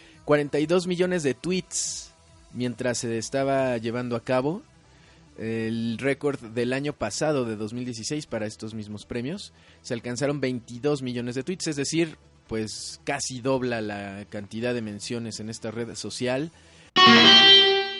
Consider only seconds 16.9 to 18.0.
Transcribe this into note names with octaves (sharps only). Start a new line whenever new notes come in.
F#4
A#3
E4
G4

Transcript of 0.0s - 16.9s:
42 millones de tweets mientras se estaba llevando a cabo el récord del año pasado de 2016 para estos mismos premios. Se alcanzaron 22 millones de tweets, es decir, pues casi dobla la cantidad de menciones en esta red social.